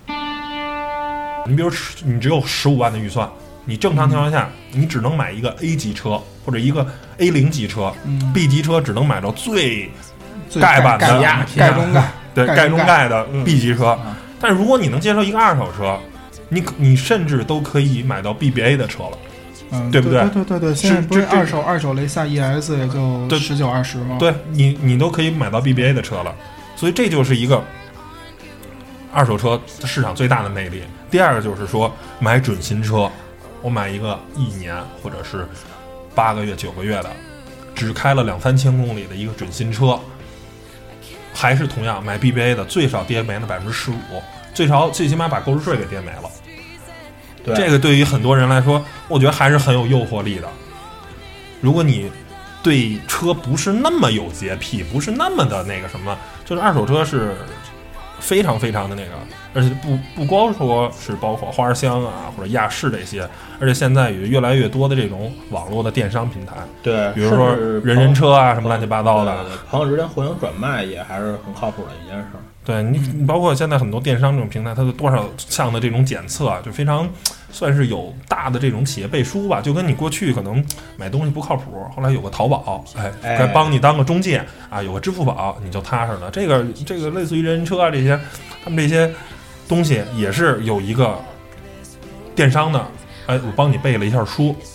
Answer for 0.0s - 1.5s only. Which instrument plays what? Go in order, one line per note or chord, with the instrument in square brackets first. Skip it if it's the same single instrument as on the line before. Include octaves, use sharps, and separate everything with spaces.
[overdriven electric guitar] D4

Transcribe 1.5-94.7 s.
你比如十你只有十五万的预算，你正常情况下、你只能买一个 A 级车或者一个 A 零级车、嗯 b 级车只能买到最 最盖板的盖中盖，对盖中盖盖的嗯 B 级车。啊但如果你能接受一个二手车，你你甚至都可以买到 BBA 的车了。嗯，对不对对？对对对，现在不是二手二手雷萨 ES 也就对十九二十吗？对你，你都可以买到 BBA 的车了，所以这就是一个二手车市场最大的魅力。第二个就是说买准新车，我买一个一年或者是八个月、九个月的，只开了两三千公里的一个准新车，还是同样买 BBA 的，最少跌没了百分之十五，最少最起码把购置税给跌没了。对这个对于很多人来说，我觉得还是很有诱惑力的。如果你对车不是那么有洁癖，不是那么的那个什么，就是二手车是非常非常的那个，而且不不光说是包括花香啊或者亚视这些，而且现在有越来越多的这种网络的电商平台，对，比如说人人车啊什么乱七八糟的，朋友之间互相转卖也还是很靠谱的一件事儿。对你，你包括现在很多电商这种平台，它的多少项的这种检测啊，就非常算是有大的这种企业背书吧。就跟你过去可能买东西不靠谱，后来有个淘宝，哎，哎该帮你当个中介啊，有个支付宝你就踏实了。这个这个类似于人人车啊这些，他们这些东西也是有一个电商的，哎，我帮你背了一下书，